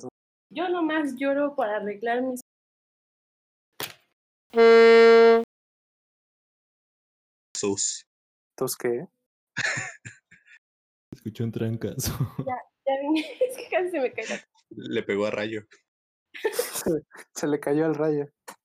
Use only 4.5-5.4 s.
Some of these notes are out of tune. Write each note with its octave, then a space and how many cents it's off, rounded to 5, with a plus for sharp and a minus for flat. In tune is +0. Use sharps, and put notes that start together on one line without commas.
A#3 -30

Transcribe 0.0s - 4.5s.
¿no? yo nomás lloro para arreglar mis